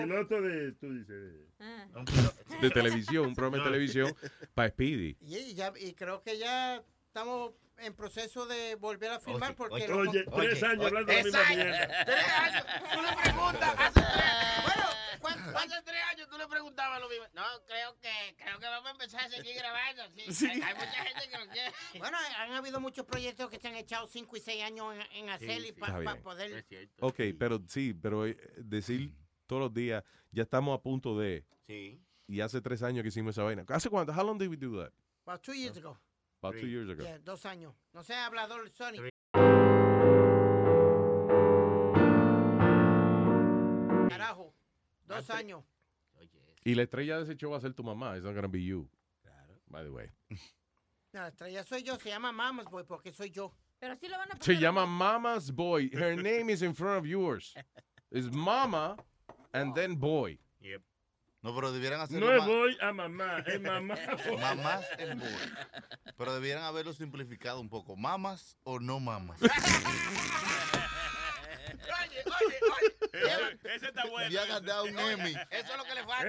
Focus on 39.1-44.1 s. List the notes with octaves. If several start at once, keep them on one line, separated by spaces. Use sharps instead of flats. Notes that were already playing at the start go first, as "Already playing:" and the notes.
G#2 E3 G3 C4
G#2 E3 G3 C4
G2 E3 G#3
G2 E3 G#3
A2 F3 A#3 D4
A2 F3 A#3 D4
F#3 A#3 D4
F#3 A#3 D4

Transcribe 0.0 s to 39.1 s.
Piloto de, tú dices, de televisión, un programa de televisión para Speedy. Y, y ya, y creo que ya estamos en proceso de volver a filmar porque... lo- Oye, tres años hablando de la misma mierda. Tres años. Tú le preguntas hace tres Bueno, ¿cuánto- hace tres años tú le preguntabas lo mismo. No, creo que, creo que vamos a empezar a seguir grabando. Sí, Sí. Hay, hay mucha gente que lo quiere. Bueno, han habido muchos proyectos que se han echado 5 y 6 años en, en hacer y Está para bien. poder... Ok, pero sí, pero eh, decir todos los días, ya estamos a punto de. Sí. Y hace tres años que hicimos esa vaina. ¿Hace cuánto? How long did we do that? About two years ago. About two years ago. Yeah, dos años. No sé, hablador Sony, Three.